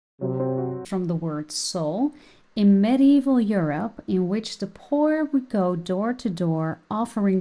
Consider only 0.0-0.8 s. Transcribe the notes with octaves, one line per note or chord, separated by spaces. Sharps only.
C3 F#3
C4
F#4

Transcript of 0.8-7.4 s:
from the word soul. In medieval Europe, in which the poor would go door to door offering